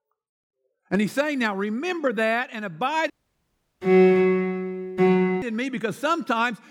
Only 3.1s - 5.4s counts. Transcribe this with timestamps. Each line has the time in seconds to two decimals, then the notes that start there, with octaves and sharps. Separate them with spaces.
3.84 F#3
4.98 F#3